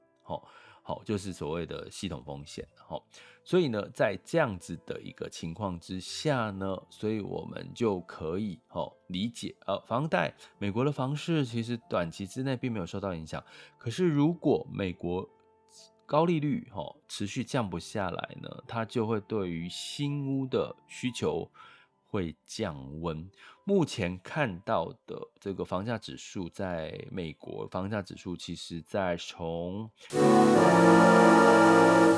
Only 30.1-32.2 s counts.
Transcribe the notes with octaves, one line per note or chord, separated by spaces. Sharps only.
A2 D3 B3 F#4
A2 F3 C#4 E4 A#4 D5